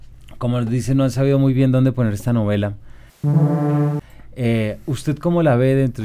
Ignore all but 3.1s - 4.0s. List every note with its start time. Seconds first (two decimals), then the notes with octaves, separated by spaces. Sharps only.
3.24 D3
3.33 E3
3.43 D3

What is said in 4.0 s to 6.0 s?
Eh, ¿Usted cómo la ve dentro?